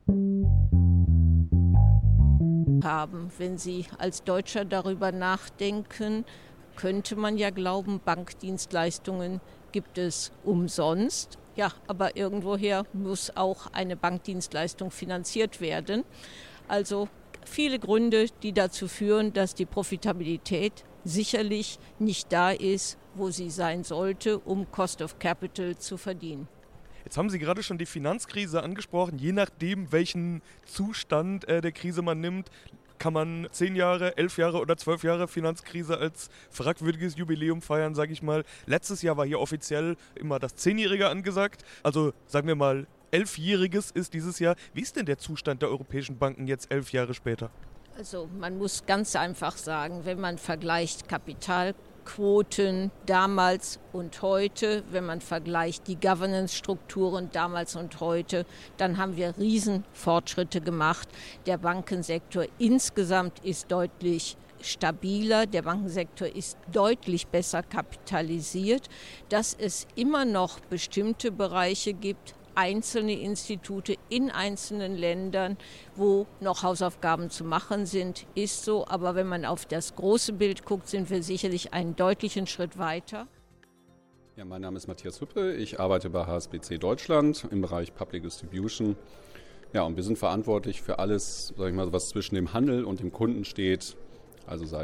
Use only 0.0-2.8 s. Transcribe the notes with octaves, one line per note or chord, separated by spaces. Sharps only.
G3
F#1
F2
E2
F2
G#1
G#1
C#2
E3
C#3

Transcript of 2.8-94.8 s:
haben. Wenn Sie als Deutscher darüber nachdenken, könnte man ja glauben, Bankdienstleistungen gibt es umsonst. Ja, aber irgendwoher muss auch eine Bankdienstleistung finanziert werden. Also viele Gründe, die dazu führen, dass die Profitabilität sicherlich nicht da ist, wo sie sein sollte, um Cost of Capital zu verdienen. Jetzt haben Sie gerade schon die Finanzkrise angesprochen. Je nachdem, welchen Zustand äh, der Krise man nimmt, kann man zehn Jahre, elf Jahre oder zwölf Jahre Finanzkrise als fragwürdiges Jubiläum feiern, sage ich mal. Letztes Jahr war hier offiziell immer das Zehnjährige angesagt. Also sagen wir mal, elfjähriges ist dieses Jahr. Wie ist denn der Zustand der europäischen Banken jetzt elf Jahre später? Also man muss ganz einfach sagen, wenn man vergleicht Kapitalquoten damals und heute, wenn man vergleicht die Governance-Strukturen damals und heute, dann haben wir Riesenfortschritte gemacht. Der Bankensektor insgesamt ist deutlich stabiler, der Bankensektor ist deutlich besser kapitalisiert, dass es immer noch bestimmte Bereiche gibt, einzelne Institute in einzelnen Ländern, wo noch Hausaufgaben zu machen sind, ist so. Aber wenn man auf das große Bild guckt, sind wir sicherlich einen deutlichen Schritt weiter. Ja, mein Name ist Matthias Hüppe. Ich arbeite bei HSBC Deutschland im Bereich Public Distribution. Ja, und wir sind verantwortlich für alles, sag ich mal, was zwischen dem Handel und dem Kunden steht. Also sei